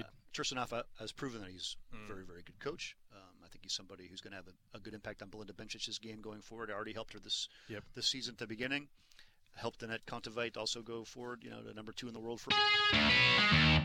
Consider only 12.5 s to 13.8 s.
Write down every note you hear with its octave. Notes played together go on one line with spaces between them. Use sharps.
G#4
D2
B4 C#5
G#3
D#2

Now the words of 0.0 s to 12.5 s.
Uh, Tursunov uh, has proven that he's a very, very good coach. Um, I think he's somebody who's going to have a, a good impact on Belinda Bencic's game going forward. I already helped her this Yep. this season at the beginning. helped Anett Kontaveit also go forward, you know, to number two in the world for